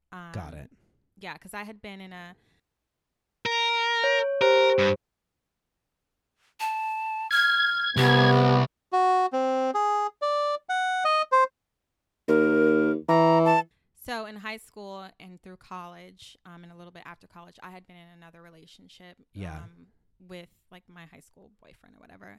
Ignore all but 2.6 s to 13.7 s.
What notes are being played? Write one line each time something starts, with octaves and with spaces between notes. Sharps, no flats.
A#4
C#5
G4 A#4 C5
G2
A5
F6 G#6
C2 B3 G4
F#4
C4
G#4
D5
F#5
D#5
C5
D#2 A#4
E3 A#5
A5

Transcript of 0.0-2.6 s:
Um, Got it. Yeah, because I had been in a,